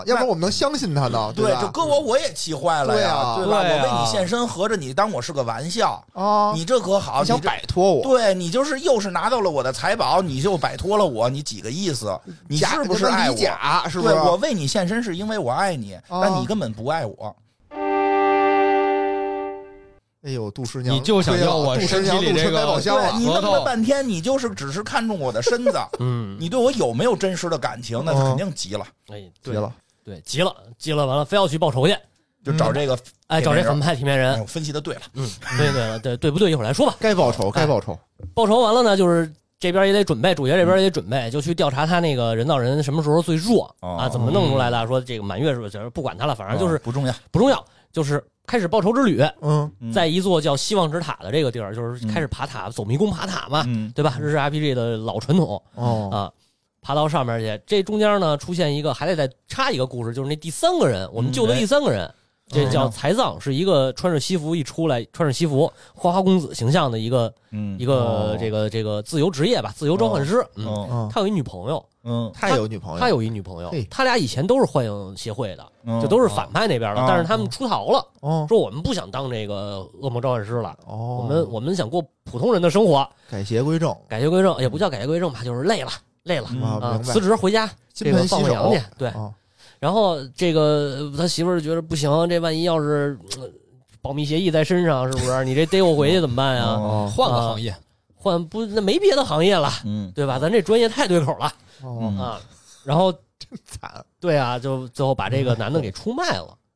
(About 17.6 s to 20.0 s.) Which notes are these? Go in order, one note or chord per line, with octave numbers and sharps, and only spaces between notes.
D4 G4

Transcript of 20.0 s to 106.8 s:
哎呦，杜十娘，你就想要我杜十娘，身体里这个。对你弄了半天，你就是只是看中我的身子，嗯， 你对我有没有真实的感情？那哦肯定急了，哎，对了，对，急了，急了，完了，非要去报仇去，就找这个。哎，找这反派体面哎人，呦，分析的对了，嗯，对对了，对对不对？一会儿来说吧。该报仇，该报仇。报仇完了呢，就是这边也得准备，主角这边也得准备，就去调查他那个人造人什么时候最弱哦啊，怎么弄出来的？说这个满月是不是？不管他了，反正就是哦不重要。不重要，就是开始报仇之旅，嗯。嗯。在一座叫希望之塔的这个地儿，就是开始爬塔，走迷宫爬塔嘛，嗯。对吧？日式 RPG 的老传统。哦。啊。爬到上面去，这中间呢出现一个，还得再插一个故事，就是那第三个人，我们救的第三个人，这叫才藏，是一个穿着西服一出来，穿着西服花花公子形象的一个嗯一个哦。这个这个自由职业吧，自由召唤师。嗯，嗯嗯，他有一女朋友，嗯。他有女朋友，他有一女朋友嘿，他俩以前都是幻影协会的，嗯。就都是反派那边的哦，但是他们出逃了，哦。说我们不想当这个恶魔召唤师了，哦，我们我们想过普通人的生活，改邪归正。改邪归正，也不叫改邪归正吧，就是累了，累了嗯啊，啊，明白。辞，职回家，这个金盆洗放放羊去，对。哦。然后这个他媳妇儿觉得不行，这万一要是呃保密协议在身上，是不是？你这逮我回去怎么办呀？哦。换个行业，换不那没别的行业了，嗯对吧？咱这专业太对口了啊。然后惨对啊，就最后把这个男的给出卖了，